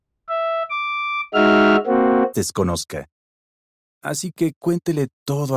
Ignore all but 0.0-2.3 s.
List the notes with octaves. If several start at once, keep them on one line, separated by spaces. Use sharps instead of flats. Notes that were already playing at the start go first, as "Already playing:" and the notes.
E5
D6
G#3 D#4 F#4 E5 F6
A#3 C4 F#4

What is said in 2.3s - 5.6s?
desconozca. Así que cuéntele todo